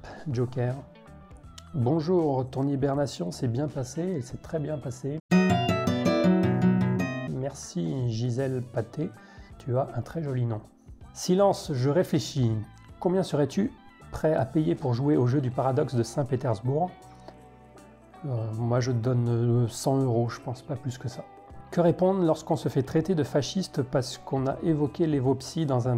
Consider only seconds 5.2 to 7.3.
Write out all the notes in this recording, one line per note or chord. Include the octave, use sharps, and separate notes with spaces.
F#3 D#5
B2 F5
B2 E5
B3 D5
E4 D5
F#3
B2
F#3
B2
C3 D#5